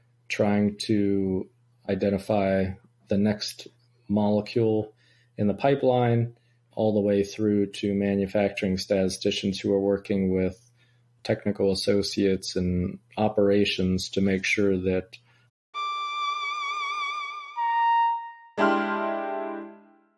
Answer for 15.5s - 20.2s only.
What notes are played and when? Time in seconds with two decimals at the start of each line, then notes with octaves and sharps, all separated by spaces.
15.75 D6
17.58 A#5
18.58 G#3 D4 E4 G4 C6 F6